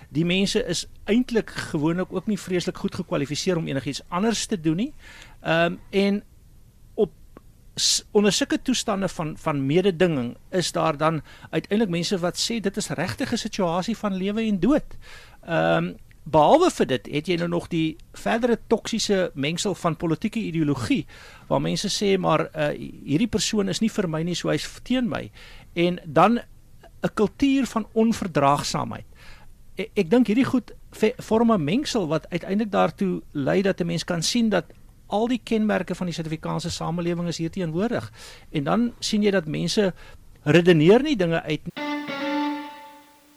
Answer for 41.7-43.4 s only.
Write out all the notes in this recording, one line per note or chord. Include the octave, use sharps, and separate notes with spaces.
D4
C#4
D4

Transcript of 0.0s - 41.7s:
Die mense is eintlik gewoonlik ook nie vreeslik goed gekwalifiseer om enigiets anders te doen nie. Ehm um, en onder sulke toestande van van mededinging is daar dan uiteindelik mense wat sê dit is regtig 'n situasie van lewe en dood. Ehm um, behalwe vir dit het jy nou nog die verdere toksiese mengsel van politieke ideologie waar mense sê maar uh, hierdie persoon is nie vir my nie so hy's teen my en dan 'n kultuur van onverdraagsaamheid. Ek, ek dink hierdie goed vorm 'n mengsel wat uiteindelik daartoe lei dat 'n mens kan sien dat al die kenmerke van die Suid-Afrikaanse samelewing is hier teenwoordig. En dan sien jy dat mense redeneer nie dinge uit